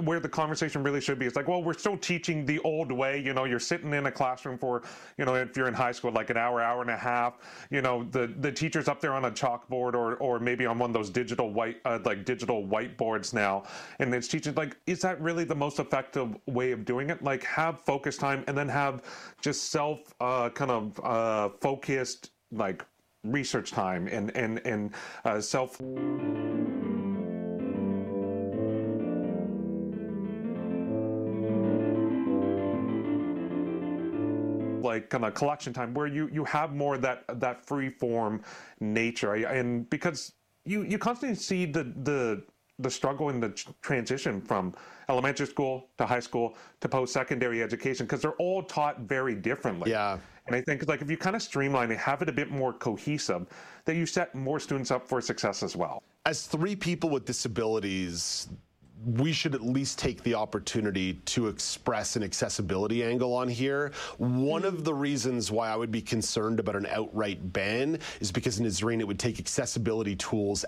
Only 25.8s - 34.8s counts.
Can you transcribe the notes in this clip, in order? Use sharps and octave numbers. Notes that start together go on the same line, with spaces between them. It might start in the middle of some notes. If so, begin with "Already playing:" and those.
Already playing: C3
D4 F4
A2 D4 F4
D4 F4
A#3 D4
G2 A3 C4
G3 A#3
G3
F2 A3
G2 A3 C4
G3 A#3
A3
G2 G3
A3
A2 A3 C4
A3 C4
A#3 D4
F2 A#3 D4
G3 A#3
E2
E2 A3
G3
A3
F2 A#3
A3 C4
A3 C4
A2
G3
A2 A3
A3
G3 A#3
A#3 D4
D4 F4
C4 E4
D4
C4 E4
G2 C4 E4
E4 G4
D4 F4
A2 A3 C4
E4 G4
D4 F4
F2 D4 F4
C4 E4
D4 F4
E4 G4
D4 F4
E4 G4
A2 D4 F4
C4 E4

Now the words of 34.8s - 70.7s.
like kind of collection time where you you have more that that free form nature and because you you constantly see the the the struggle in the transition from elementary school to high school to post secondary education because they're all taught very differently yeah and I think like if you kind of streamline it, have it a bit more cohesive, that you set more students up for success as well. As three people with disabilities, we should at least take the opportunity to express an accessibility angle on here. One of the reasons why I would be concerned about an outright ban is because in Nazreen it would take accessibility tools